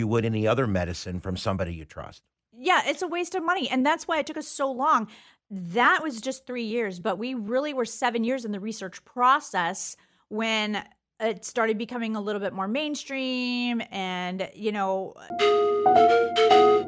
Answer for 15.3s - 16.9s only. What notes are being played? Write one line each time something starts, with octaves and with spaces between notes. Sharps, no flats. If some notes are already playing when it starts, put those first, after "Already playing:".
Already playing: F5
G#4
F#5
A4 F5
A#4
A4
G#4 F#5